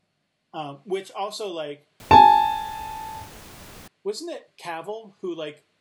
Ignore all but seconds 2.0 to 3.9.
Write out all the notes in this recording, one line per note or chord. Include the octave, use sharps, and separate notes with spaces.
G#5 A5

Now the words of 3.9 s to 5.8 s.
wasn't it Cavil who like